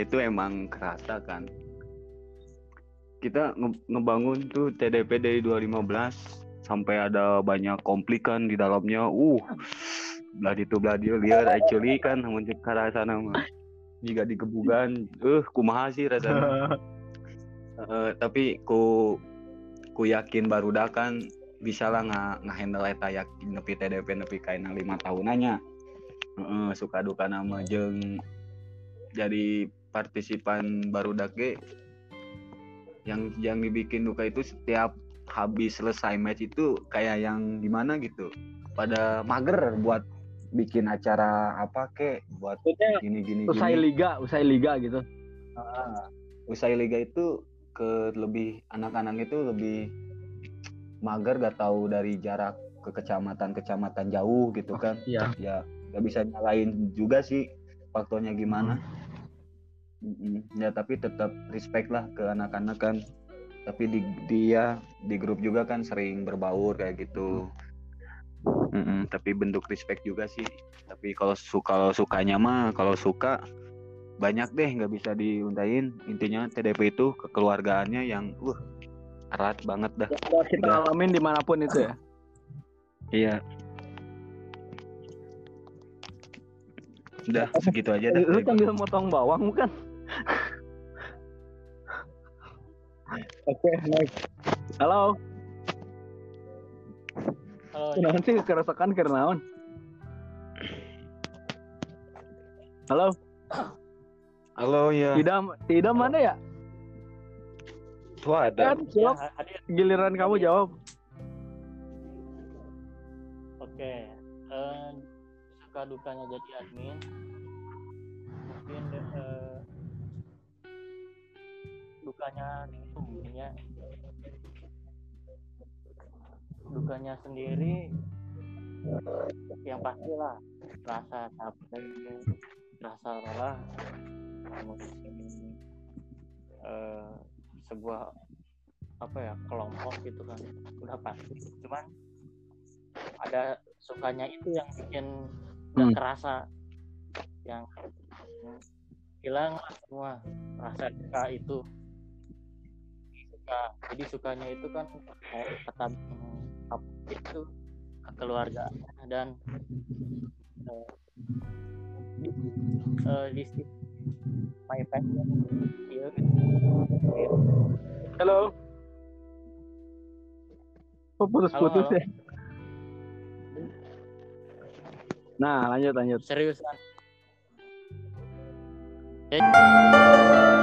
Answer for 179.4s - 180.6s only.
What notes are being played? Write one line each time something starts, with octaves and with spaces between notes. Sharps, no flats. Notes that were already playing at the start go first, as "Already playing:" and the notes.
Already playing: A2 G5
F5
D5
D5
E5